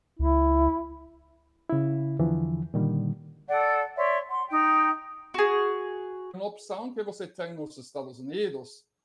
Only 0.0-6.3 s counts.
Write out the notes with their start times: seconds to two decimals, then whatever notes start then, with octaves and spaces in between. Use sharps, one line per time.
0.19 C#2 E4
1.69 C#3 E4
2.19 E2 D3 E3 F3
2.74 A#2 D3 D#3 G3
3.48 A4 D5 F#5
3.96 C#5 D5 E5 C6
4.29 F#5 C6
4.48 D#4 G5
5.34 F#4 G#4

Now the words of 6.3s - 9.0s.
uma opção que você tem nos Estados Unidos,